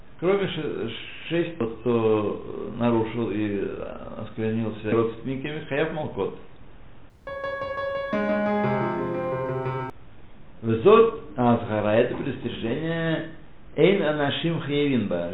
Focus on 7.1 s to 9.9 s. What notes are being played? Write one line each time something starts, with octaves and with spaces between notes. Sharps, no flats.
C#5
C#5
C#5
C#5
C#5
G#3
G#3
G#4
C3
F3
C4
C4
C3
C3
C3